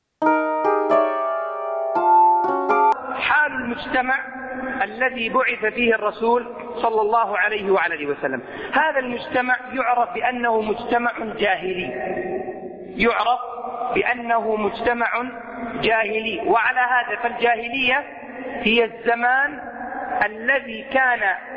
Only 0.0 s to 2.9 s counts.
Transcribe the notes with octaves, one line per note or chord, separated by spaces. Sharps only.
D#4 A#4
G4 G#4
C#5 D5 E5
F4 A5
C#4 F#4
G#4 F5 A5 D6